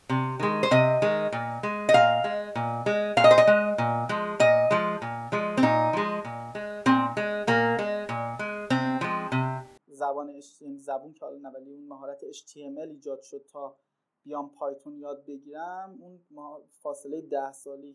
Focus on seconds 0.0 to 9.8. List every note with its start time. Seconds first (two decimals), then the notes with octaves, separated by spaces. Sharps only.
0.09 C3
0.40 D#3 G#3
0.63 C5
0.71 C3 D#5
1.02 D#3 G#3
1.32 A#2
1.63 G#3
1.89 D#5
1.94 A#2 F5
2.24 G#3
2.55 A#2
2.86 G#3
3.17 A#2 F5
3.24 D#5
3.31 C5
3.38 D#5
3.47 G#3
3.78 A#2
4.09 F3 G#3
4.40 A#2 D#5
4.71 F3 G#3
5.02 A#2
5.32 F3 G#3
5.57 C4
5.63 A#2 D#4
5.93 F3 G#3
6.25 A#2
6.55 G#3
6.86 A#2 C4
7.17 G#3
7.47 A#2 A#3
7.79 G#3
8.09 A#2
8.39 G#3
8.70 C3 C4
9.01 F3 G#3
9.32 C3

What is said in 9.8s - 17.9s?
زبان یعنی زبون که حالا ولی اون مهارت HTML ایجاد شد تا بیام پایتون یاد بگیرم اون فاصله ده سالی